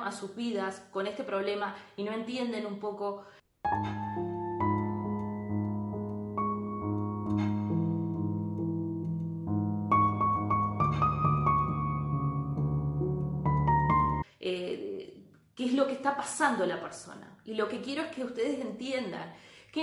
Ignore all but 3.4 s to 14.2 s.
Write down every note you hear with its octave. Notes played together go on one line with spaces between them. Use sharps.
G#5
G#2 A5
F3
G#2 B5
G#3
G#2
G#3
G#3 C#6
G#2
G#2
E3
G#2
E3
E3
G#2
G#2 C#6
C#6
G#2
C#6
D2 D6
D#6
D2 D6
C#6
D2
C#3
D2
F#3
D2 B5
A#5
D2 C6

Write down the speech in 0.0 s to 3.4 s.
a sus vidas con este problema y no entienden un poco